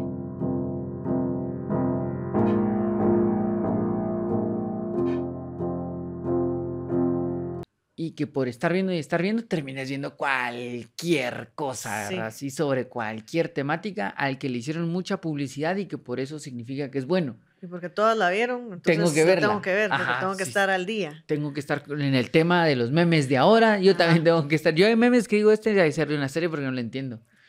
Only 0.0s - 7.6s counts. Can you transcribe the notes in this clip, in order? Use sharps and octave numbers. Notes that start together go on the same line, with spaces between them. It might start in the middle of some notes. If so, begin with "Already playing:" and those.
Already playing: G1 F2 C3
G1 F2 C3
G1 F2 C3
G1 F2 C3
A#1 G#2 F3 A#3 F4
A#1 G#2 F3 A#3 F4
A#1 G#2 F3 A#3 F4
A#1 G#2 F3 A#3 F4
F2 C3 F3 C4 F4
F2 C3 F3 C4 F4
F2 C3 F3 C4 F4
F2 C3 F3 C4 F4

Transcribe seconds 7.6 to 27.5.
Y que por estar viendo y estar viendo, termines viendo cualquier cosa, Sí. así sobre cualquier temática al que le hicieron mucha publicidad y que por eso significa que es bueno. Y porque todas la vieron, entonces Tengo que verla. tengo que ver, Ajá, tengo que sí. estar al día. Tengo que estar en el tema de los memes de ahora. Yo también tengo que estar. Yo hay memes que digo, este debe ser de una serie porque no lo entiendo.